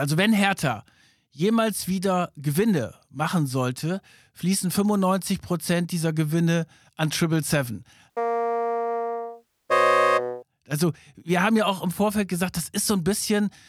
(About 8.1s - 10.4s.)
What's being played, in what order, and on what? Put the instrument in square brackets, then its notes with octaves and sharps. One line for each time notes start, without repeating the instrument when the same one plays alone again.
[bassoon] A#3
[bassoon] B2 [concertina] C5 C#5 D#5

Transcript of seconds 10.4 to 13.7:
Also wir haben ja auch im Vorfeld gesagt, das ist so ein bisschen